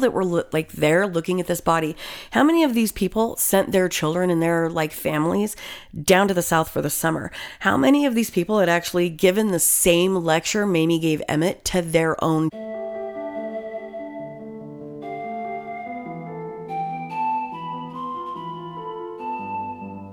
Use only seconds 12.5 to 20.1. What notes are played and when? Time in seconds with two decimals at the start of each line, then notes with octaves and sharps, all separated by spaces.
12.52 A3 E5
12.74 G4
12.95 G4
13.15 D4
13.36 A3
13.57 A3
13.77 G4
13.99 D4
14.19 D3
14.39 A3
14.61 D3
14.81 D3
15.02 G4 F5
15.23 A3
15.44 G4
15.65 G4
15.86 B3
16.06 E3
16.27 A4
16.49 E3
16.69 E3 G5
16.90 B3
17.10 B3 A5
17.32 B3
17.52 E3 B5
17.72 B3
17.89 B5
17.93 B3 C6
18.14 F4
18.26 C6
18.35 E3 B5
18.56 F4
18.77 A4
18.98 F4
19.18 B3 A5
19.39 G2
19.60 B3
19.81 G2